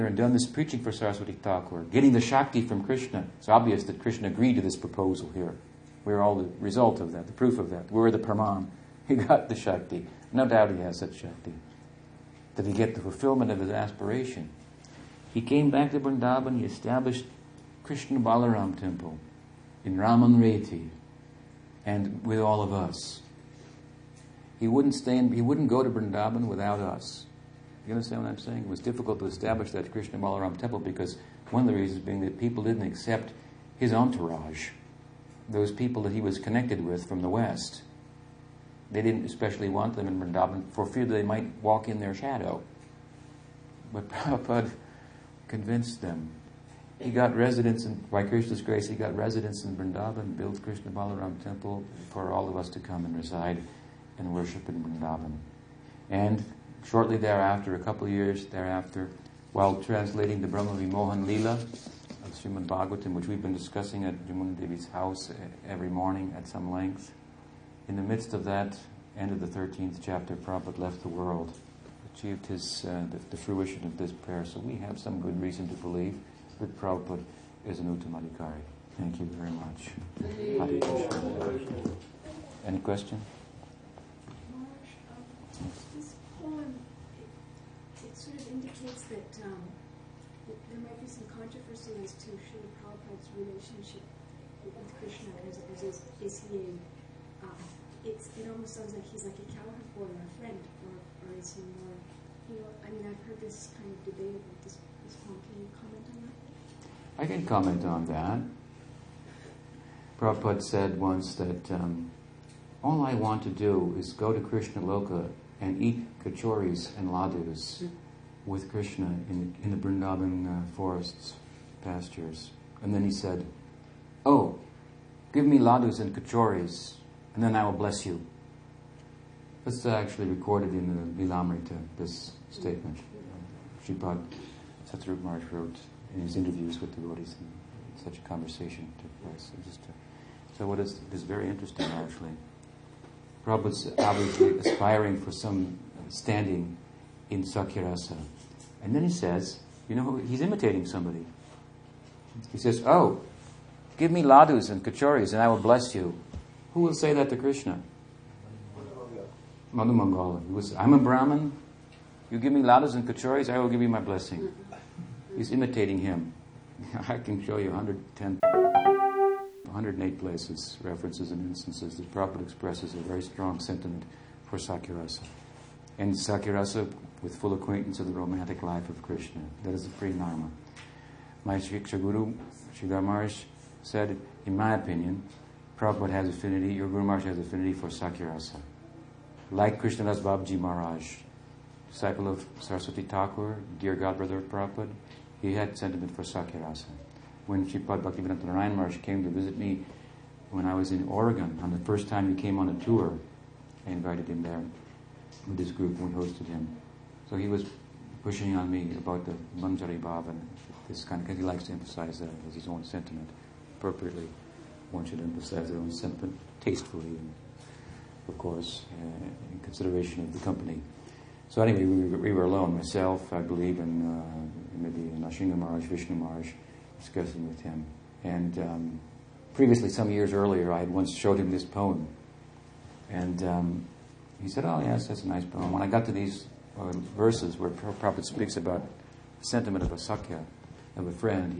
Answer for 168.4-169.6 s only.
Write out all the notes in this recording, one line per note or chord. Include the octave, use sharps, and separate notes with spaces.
E5
F#4
F5
G5
G4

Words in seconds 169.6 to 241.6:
108 places, references, and instances that Prabhupada expresses a very strong sentiment for Sakhya Rasa. And Sakhya Rasa with full acquaintance of the romantic life of Krishna. That is the Priya Narma. My Shiksha Guru, Sridhar Maharaj, said, in my opinion, Prabhupada has affinity, your Guru Maharaj has affinity for Sakhya Rasa. Like Krishnadas Babaji Maharaj, disciple of Saraswati Thakur, dear godbrother of Prabhupada, he had sentiment for Sakhya Rasa. When Sripad Bhaktivedanta Narayan Maharaj came to visit me when I was in Oregon, on the first time he came on a tour, I invited him there with this group and we hosted him. So he was pushing on me about the Manjari Bhav and this kind of, because he likes to emphasize that as his own sentiment. Appropriately, one should emphasize their own sentiment tastefully and, of course, uh, in consideration of the company. So anyway, we, we were alone. Myself, I believe, and uh, maybe Nrsimha Maharaj, Vishnu Maharaj, discussing with him. And um, previously, some years earlier, I had once showed him this poem. And um, he said, oh, yes, that's a nice poem. When I got to these uh, verses where the Prophet speaks about the sentiment of a Sakhya, of a friend, he